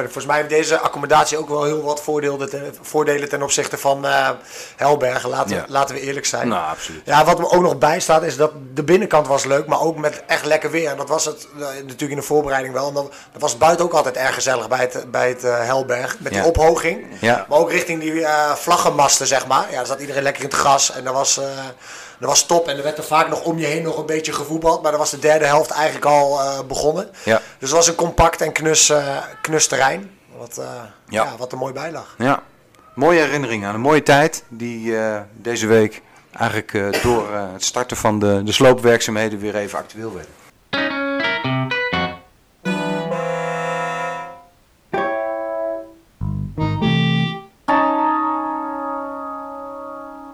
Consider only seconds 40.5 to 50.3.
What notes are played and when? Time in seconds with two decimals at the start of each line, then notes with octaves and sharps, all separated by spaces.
40.74 C#4 D#4
40.90 C#4
41.20 E4 A#4
41.44 C3
41.71 B4
41.93 F2 F#4
42.66 E3 F#3 B3 D4 B4
43.11 F#3 C4 C5 F5 B5
44.94 E4 G4 C#5
46.21 G1
46.58 G#1 D#3 D#4
46.82 C3 E3 A3 G4
47.68 C#4 D#4 A5 A#5